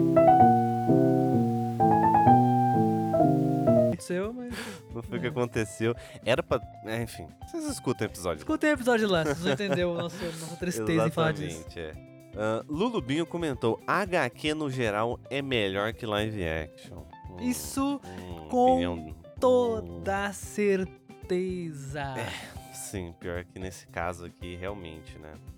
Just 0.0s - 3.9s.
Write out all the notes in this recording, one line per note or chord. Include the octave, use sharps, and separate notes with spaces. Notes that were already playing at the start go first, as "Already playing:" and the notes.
Already playing: C3 E3
E5
F#5
A#2 F#5
C3 E3
A#2
A2 E3 G5
G#5
A5
G#5
B2 G5
A2 E3
E5
C3 D#3 F5
A#2 E5
D#5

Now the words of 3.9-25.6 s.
aconteceu, mas. Não foi o que É. aconteceu. Era pra. é, enfim, vocês escutam o episódio. Escutei o episódio lá, vocês não entenderam a nossa, nossa tristeza em falar disso. É. Ah, Lulubinho comentou: HQ no geral é melhor que live action. Hum, Isso hum, com opinião- toda certeza. Sim, pior que nesse caso aqui, realmente, né?